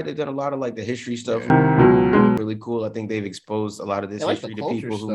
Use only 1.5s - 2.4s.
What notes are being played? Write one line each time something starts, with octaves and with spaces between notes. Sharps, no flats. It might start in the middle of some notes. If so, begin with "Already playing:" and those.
Already playing: C2 C3 D#3
C#2 B2 F#3
B2 F#3 G#3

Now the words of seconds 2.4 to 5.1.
really cool. I think they've exposed a lot of this I like history to culture people who